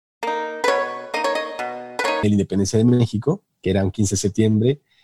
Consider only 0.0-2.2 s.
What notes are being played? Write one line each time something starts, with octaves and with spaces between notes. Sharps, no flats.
A#3 D#4
B4
B2 C#5
A#3 D#4 D#5
C#5
D#5
B2
B4
A#3 D#4 C#5